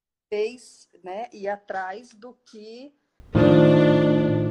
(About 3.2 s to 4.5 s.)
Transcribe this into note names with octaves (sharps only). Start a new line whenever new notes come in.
A2 D#3 F3 D4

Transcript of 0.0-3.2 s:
fez, né, ir atrás do que